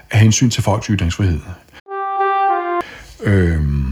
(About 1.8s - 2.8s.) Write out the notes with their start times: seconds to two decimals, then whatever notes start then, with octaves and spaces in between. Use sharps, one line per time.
1.89 G4
2.19 G4
2.50 F4